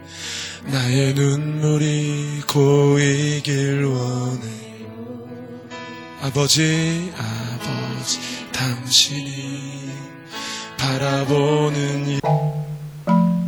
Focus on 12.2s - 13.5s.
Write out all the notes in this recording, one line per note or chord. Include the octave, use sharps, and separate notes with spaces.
D3 D#3 D#5 E5 G5 G#5
F3 A3 B5